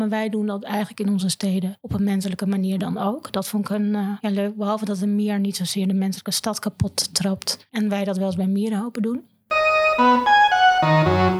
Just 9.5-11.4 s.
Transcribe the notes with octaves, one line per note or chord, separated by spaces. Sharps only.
D#5
B3
G#5
F#5
D#3
F#2